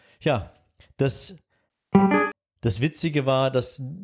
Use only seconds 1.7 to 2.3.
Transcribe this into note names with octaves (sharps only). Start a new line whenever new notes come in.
G3
D4 G#4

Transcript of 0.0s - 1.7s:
ja, das